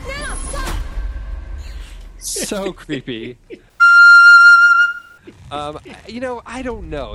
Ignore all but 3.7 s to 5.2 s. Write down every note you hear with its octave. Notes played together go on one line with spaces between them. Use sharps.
F6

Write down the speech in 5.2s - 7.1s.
Um, you know, I don't know.